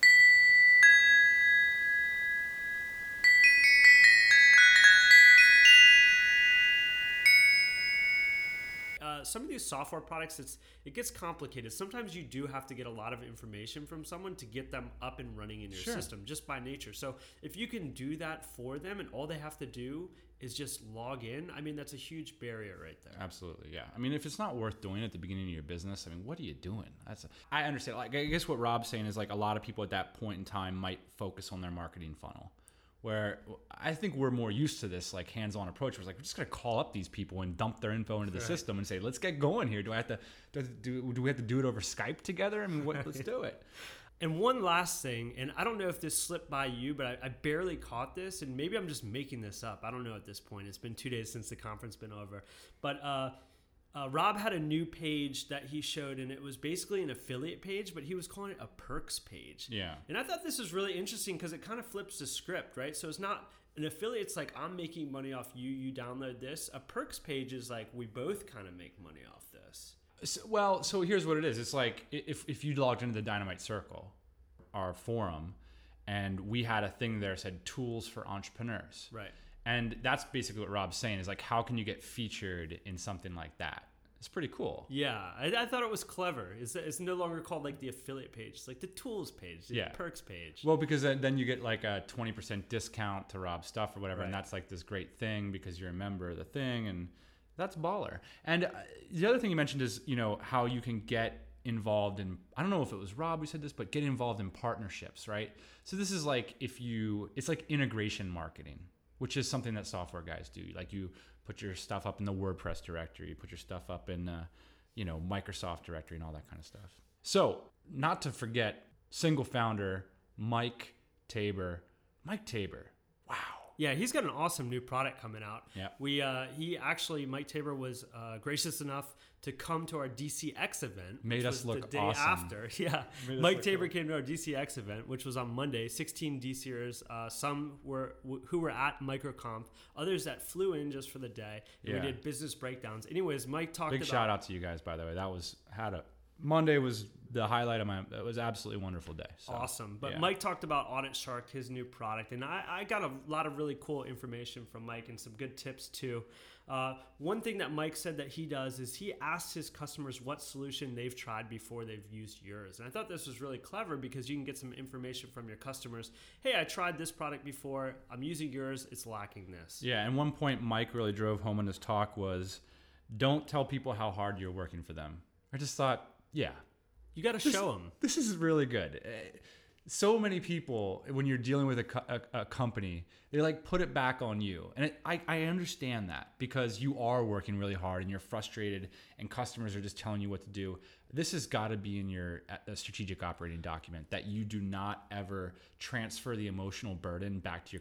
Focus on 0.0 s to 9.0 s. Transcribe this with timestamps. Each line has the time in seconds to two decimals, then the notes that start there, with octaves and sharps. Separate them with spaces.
0.03 B6
0.83 G#6
3.24 B6
3.44 D#7
3.64 C#7
3.84 B6
4.04 A#6
4.31 G#6
4.53 G#6
4.58 F#6
4.76 A#6
4.84 G#6
5.11 B6
5.38 D#7
5.65 F7
7.26 C#7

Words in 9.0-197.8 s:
Uh, some of these software products, it's it gets complicated. Sometimes you do have to get a lot of information from someone to get them up and running in your Sure. system, just by nature. So if you can do that for them, and all they have to do is just log in, I mean that's a huge barrier right there. Absolutely, yeah. I mean, if it's not worth doing at the beginning of your business, I mean, what are you doing? That's I understand. Like, I guess what Rob's saying is like a lot of people at that point in time might focus on their marketing funnel. Where I think we're more used to this like hands-on approach. Where it's like we're just gonna call up these people and dump their info into the system and say, "Let's get going here." Do I have to do, I have to do, do we have to do it over Skype together? I mean, what, let's do it. And one last thing, and I don't know if this slipped by you, but I, I barely caught this, and maybe I'm just making this up. I don't know at this point. It's been two days since the conference been over, but uh, uh, Rob had a new page that he showed, and it was basically an affiliate page, but he was calling it a perks page. Yeah. And I thought this was really interesting because it kind of flips the script, right? So it's not an affiliate's like I'm making money off you. You download this. A perks page is like we both kind of make money off this. So, well, so here's what it is. It's like if, if you logged into the Dynamite Circle, our forum, and we had a thing there said tools for entrepreneurs. Right. And that's basically what Rob's saying is like, how can you get featured in something like that? It's pretty cool. Yeah, I, I thought it was clever. It's, it's no longer called like the affiliate page. It's like the tools page, the Yeah. perks page. Well, because then then you get like a 20% discount to Rob's stuff or whatever. And that's like this great thing because you're a member of the thing. And that's baller. And uh, the other thing you mentioned is, you know, how you can get involved in, I don't know if it was Rob who said this, but get involved in partnerships, right? So this is like if you, it's like integration marketing. Which is something that software guys do. Like you put your stuff up in the WordPress directory, you put your stuff up in, uh, you know, Microsoft directory and all that kind of stuff. So, not to forget, single founder Mike Taber. Mike Taber. Wow. Yeah, he's got an awesome new product coming out. Yeah. We uh, he actually Mike Taber was uh, gracious enough to come to our DCX event. Made us look the day awesome. after. Yeah, Mike Taber cool. came to our DCX event, which was on Monday. Sixteen DCers, uh, some were who were at MicroConf, others that flew in just for the day. And Yeah. We did business breakdowns. Anyways, Mike talked Big about shout out to you guys, by the way. That was had a Monday was the highlight of my. It was absolutely wonderful day. So, Awesome. But yeah. Mike talked about Audit Shark, his new product, and I, I got a lot of really cool information from Mike and some good tips too. Uh, one thing that Mike said that he does is he asks his customers what solution they've tried before they've used yours. And I thought this was really clever because you can get some information from your customers. Hey, I tried this product before. I'm using yours. It's lacking this. Yeah, and one point Mike really drove home in his talk was, don't tell people how hard you're working for them. I just thought, yeah, You got to show them. This is really good. Eh, So many people, when you're dealing with a, co- a, a company, they like put it back on you. And it, I, I understand that because you are working really hard and you're frustrated and customers are just telling you what to do. This has got to be in your strategic operating document that you do not ever transfer the emotional burden back to your